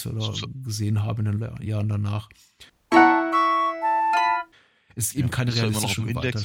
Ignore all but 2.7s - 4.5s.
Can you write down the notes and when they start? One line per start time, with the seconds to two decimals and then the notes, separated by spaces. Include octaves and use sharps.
2.92 E4 E5 F#5 A5 A#5 C#6
3.33 E5 C#6
3.82 A5
4.13 F4 B5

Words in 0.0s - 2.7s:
wir da So- gesehen haben in den Jahren danach.